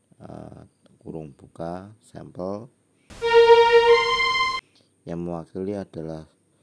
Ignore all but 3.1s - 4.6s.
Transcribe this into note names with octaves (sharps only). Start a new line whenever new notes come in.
A#4
C6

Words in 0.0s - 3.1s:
uh, kurung buka sampel.